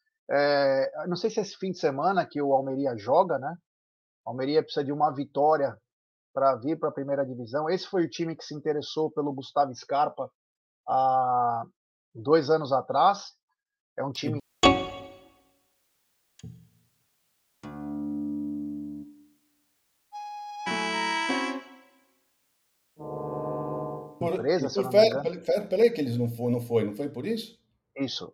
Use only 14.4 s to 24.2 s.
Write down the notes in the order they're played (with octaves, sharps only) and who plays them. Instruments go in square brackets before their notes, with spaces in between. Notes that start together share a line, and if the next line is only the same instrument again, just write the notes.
[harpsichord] C#4 F#4
[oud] D2
[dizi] G#5
[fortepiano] F#3 A3 [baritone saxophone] E4
[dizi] A#5
[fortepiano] C4 C#4 F#4 [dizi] C#5
[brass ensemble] D2 G#2 B2 D3 D#3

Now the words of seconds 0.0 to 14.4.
É, não sei se é esse fim de semana que o Almeria joga, né? O Almeria precisa de uma vitória para vir para a primeira divisão. Esse foi o time que se interessou pelo Gustavo Scarpa há dois anos atrás. É um time